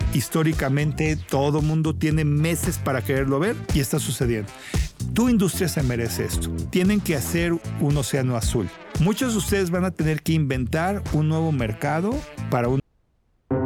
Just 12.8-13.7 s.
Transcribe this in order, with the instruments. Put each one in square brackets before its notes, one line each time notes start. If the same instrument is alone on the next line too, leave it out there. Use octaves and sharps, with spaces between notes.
[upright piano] C3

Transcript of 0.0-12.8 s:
Históricamente todo mundo tiene meses para quererlo ver y está sucediendo. Tu industria se merece esto. Tienen que hacer un océano azul. Muchos de ustedes van a tener que inventar un nuevo mercado para un